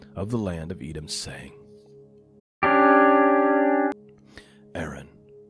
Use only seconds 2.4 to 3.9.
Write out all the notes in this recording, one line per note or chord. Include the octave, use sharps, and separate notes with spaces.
C#4 D4 G4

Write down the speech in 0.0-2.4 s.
of the land of Edom, saying,